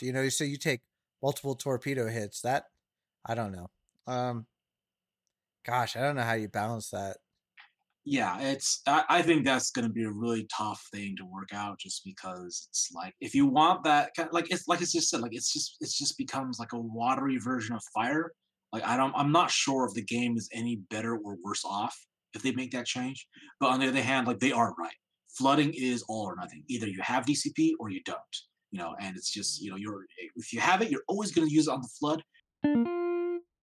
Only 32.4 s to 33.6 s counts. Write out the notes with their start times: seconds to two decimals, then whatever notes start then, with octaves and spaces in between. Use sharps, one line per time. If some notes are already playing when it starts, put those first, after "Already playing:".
32.64 D4
32.75 A#3
32.85 F4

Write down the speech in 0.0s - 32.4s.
You know, so you take multiple torpedo hits. That I don't know. Um, gosh, I don't know how you balance that yeah, it's. I, I think that's going to be a really tough thing to work out, just because it's like if you want that, like it's like it's just said, like it's just it's just becomes like a watery version of fire. Like I don't, I'm not sure if the game is any better or worse off if they make that change. But on the other hand, like they are right. Flooding is all or nothing. Either you have DCP or you don't. You know, and it's just you know you're if you have it, you're always going to use it on the flood,